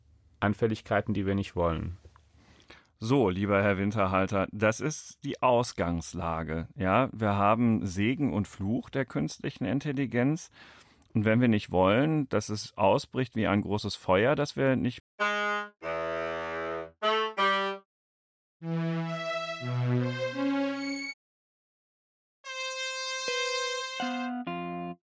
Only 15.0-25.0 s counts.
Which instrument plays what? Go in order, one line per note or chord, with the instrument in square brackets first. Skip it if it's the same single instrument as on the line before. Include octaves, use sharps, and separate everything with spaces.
[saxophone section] G#3
E2
A3
G3
[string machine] E3
E5
B2
C5
C#4
C#7
[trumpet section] C5
[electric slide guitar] B4
B3 F5 F#5
F2 F4